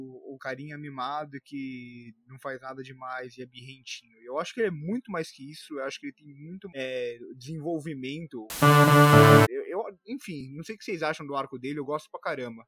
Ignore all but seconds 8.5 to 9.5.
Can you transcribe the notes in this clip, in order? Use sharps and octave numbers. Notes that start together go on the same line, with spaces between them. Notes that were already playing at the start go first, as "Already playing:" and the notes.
D3
D3
A2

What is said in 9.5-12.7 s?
Eu, eu- enfim, não sei o que vocês acham do arco dele, eu gosto pra caramba.